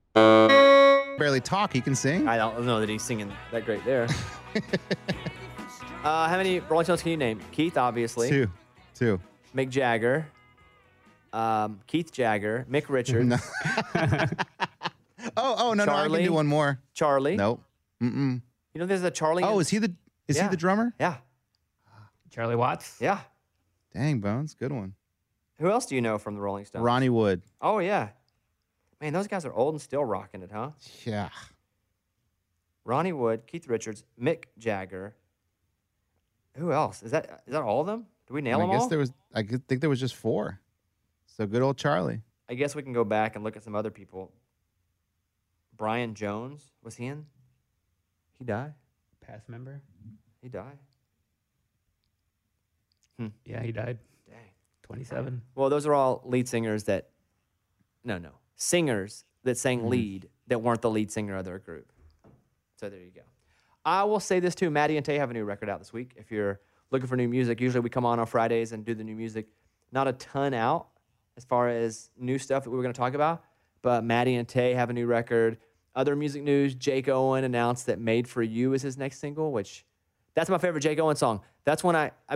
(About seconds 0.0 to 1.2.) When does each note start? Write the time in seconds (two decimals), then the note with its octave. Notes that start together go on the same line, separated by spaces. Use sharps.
0.16 A2
0.49 C#4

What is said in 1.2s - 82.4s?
barely talk. He can sing. I don't know that he's singing that great there. uh, how many Rolling Stones can you name? Keith, obviously. Two, two. Mick Jagger. Um, Keith Jagger. Mick Richards. No. Oh, oh no, no, I can do one more. Charlie. Nope. You know there's a Charlie. Oh, is he the is Yeah. he the drummer? Yeah. Charlie Watts. Yeah. Dang, Bones, good one. Who else do you know from the Rolling Stones? Ronnie Wood. Oh, yeah. Man, those guys are old and still rocking it, huh? Yeah. Ronnie Wood, Keith Richards, Mick Jagger. Who else? Is that is that all of them? Do we nail I them I guess all? there was. I think there was just four. So good old Charlie. I guess we can go back and look at some other people. Brian Jones, was he in? He died. Past member. He died. Hmm. Yeah, he died. Dang. 27. Well, those are all lead singers that, no, no, singers that sang mm-hmm. lead that weren't the lead singer of their group. So there you go. I will say this too. Maddie and Tay have a new record out this week. If you're looking for new music, usually we come on on Fridays and do the new music. Not a ton out as far as new stuff that we were going to talk about, but Maddie and Tay have a new record. Other music news: Jake Owen announced that "Made for You" is his next single, which that's my favorite Jake Owen song. That's when I, I